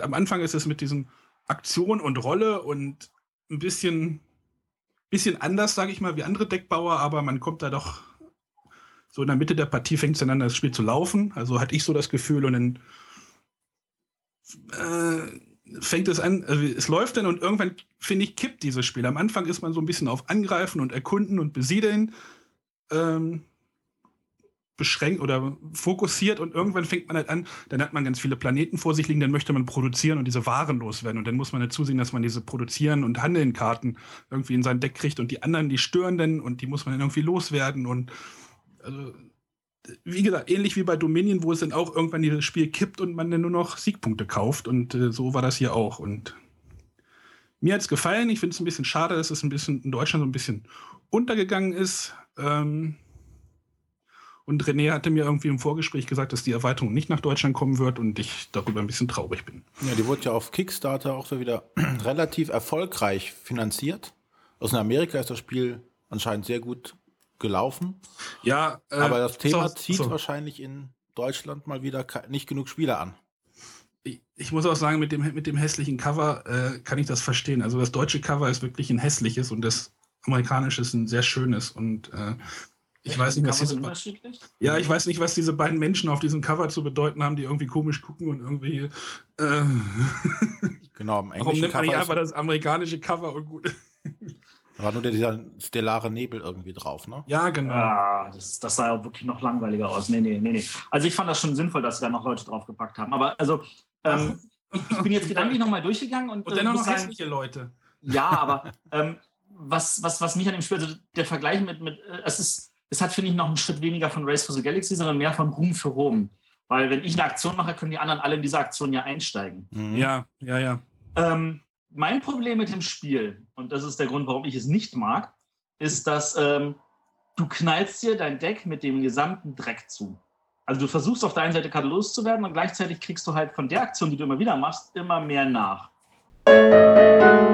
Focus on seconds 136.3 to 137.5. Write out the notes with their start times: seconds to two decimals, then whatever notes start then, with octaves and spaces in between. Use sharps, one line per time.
136.47 A3 C#5
136.71 A2 D#5
136.96 A3 D#5
137.20 G#3 F#4